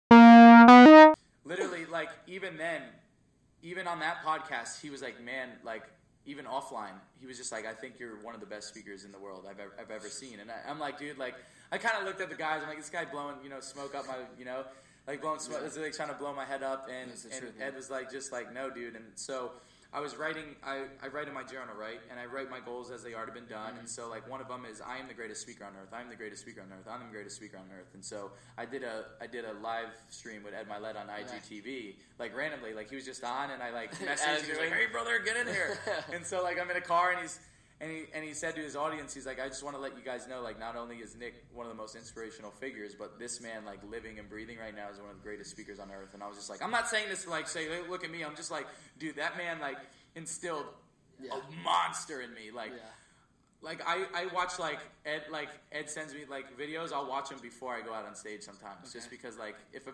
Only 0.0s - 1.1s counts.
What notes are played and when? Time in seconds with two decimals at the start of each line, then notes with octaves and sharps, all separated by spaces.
0.11 A#3
0.68 B3
0.86 D#4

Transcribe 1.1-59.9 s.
literally, like even then, even on that podcast, he was like, man, like even offline, he was just like, I think you're one of the best speakers in the world I've ever, I've ever seen. And I, I'm like, dude, like I kind of looked at the guys. I'm like, this guy blowing, you know, smoke up my, you know, like blowing smoke. This is like trying to blow my head up. And, and truth. Ed was like, just like, no, dude. And so. I was writing. I, I write in my journal, right, and I write my goals as they already been done. Mm-hmm. And so, like one of them is, I am the greatest speaker on earth. I am the greatest speaker on earth. I'm the greatest speaker on earth. And so, I did a I did a live stream with Ed Mylett on IGTV, like randomly, like he was just on, and I like messaged him. He was like, "Hey, brother, get in here." and so, like I'm in a car, and he's and he and he said to his audience, he's like, "I just want to let you guys know, like, not only is Nick one of the most inspirational figures, but this man, like, living and breathing right now, is one of the greatest speakers on earth." And I was just like, I'm not saying this to like say, "Hey, "Look at me." I'm just like, dude, that man like instilled Yeah. a monster in me, like. Yeah. Like I, I watch like Ed like Ed sends me like videos. I'll watch them before I go out on stage sometimes, just because like if a